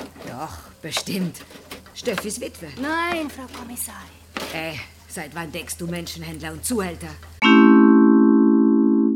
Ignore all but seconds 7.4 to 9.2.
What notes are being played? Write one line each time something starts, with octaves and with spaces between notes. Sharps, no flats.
A3 C4 C#4 E4 G4